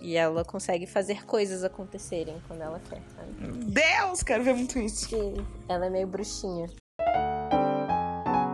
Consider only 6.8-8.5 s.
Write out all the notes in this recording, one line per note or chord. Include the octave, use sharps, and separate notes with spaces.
E5
F5
D2 F#5
D3 G3 C4 G5
F2 G#5
C#3 F#3 B3 A5
G#5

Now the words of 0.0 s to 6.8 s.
E ela consegue fazer coisas acontecerem quando ela quer, sabe? Deus, quero ver muito isso. Ela é meio bruxinha.